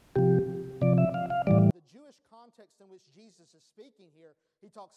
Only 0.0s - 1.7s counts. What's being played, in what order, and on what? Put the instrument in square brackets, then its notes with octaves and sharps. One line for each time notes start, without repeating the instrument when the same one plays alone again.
[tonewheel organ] C3 F3 G4
C3 F3 D5
E5
F5
F5
A2 E3 G3 D5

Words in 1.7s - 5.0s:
the Jewish context in which Jesus is speaking here, he talks